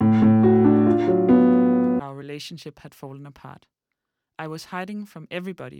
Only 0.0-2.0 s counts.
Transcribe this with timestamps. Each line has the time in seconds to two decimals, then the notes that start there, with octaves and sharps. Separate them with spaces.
0.01 A2
0.22 A2
0.43 F#4
0.64 D4
0.86 F4
1.07 F#3
1.29 B3